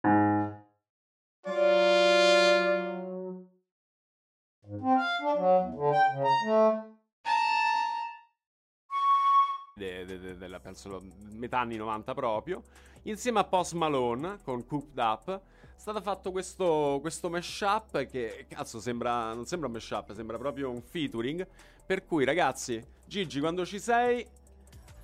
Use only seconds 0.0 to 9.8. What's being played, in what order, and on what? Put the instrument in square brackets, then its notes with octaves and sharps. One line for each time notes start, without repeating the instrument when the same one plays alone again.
[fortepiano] G#2
[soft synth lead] F#3 [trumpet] F4 [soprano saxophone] D5
[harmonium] G#2
C4
F5
D4
F#3
E2
D3
G5
C#3
A#5
A3
[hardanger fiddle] A5 A#5
[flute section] C#6